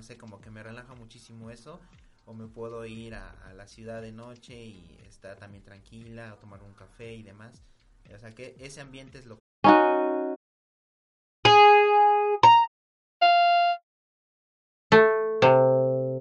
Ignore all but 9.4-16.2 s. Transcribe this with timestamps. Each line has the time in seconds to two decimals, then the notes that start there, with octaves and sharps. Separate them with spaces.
9.64 C#4 D#4 F#4
11.45 G#4
12.43 A#5
13.22 F5
14.92 A3
15.42 C3